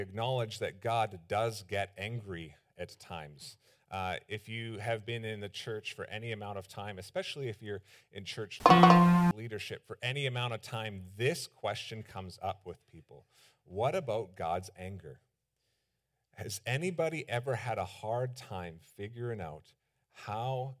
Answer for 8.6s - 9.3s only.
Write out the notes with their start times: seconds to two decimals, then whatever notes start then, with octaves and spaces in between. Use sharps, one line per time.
8.66 F4
8.70 F3 F#4
8.83 F#4
8.90 F4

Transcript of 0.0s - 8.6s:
acknowledge that God does get angry at times. Uh, if you have been in the church for any amount of time, especially if you're in church